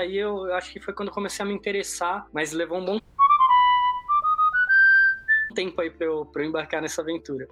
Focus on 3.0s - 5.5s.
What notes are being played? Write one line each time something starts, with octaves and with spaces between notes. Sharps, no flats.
C#6
D6
C6
B5
D6
D#6
D#6
F#6
G6
A6